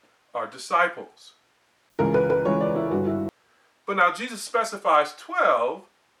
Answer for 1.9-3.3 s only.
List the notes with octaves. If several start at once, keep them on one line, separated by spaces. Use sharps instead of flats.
C#2 C#3 E3 A#4
B4
B4
C#2 C#3 E3 C#5
D5
E4
G1 G2 D3 F#4
E4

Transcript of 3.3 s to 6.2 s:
But now Jesus specifies 12